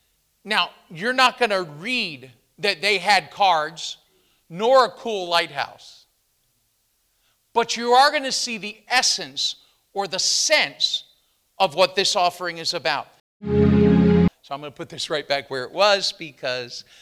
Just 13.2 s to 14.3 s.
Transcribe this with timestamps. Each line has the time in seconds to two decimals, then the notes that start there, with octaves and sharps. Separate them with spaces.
13.40 F2 C#3 F3 G#3 G#4
13.87 G#4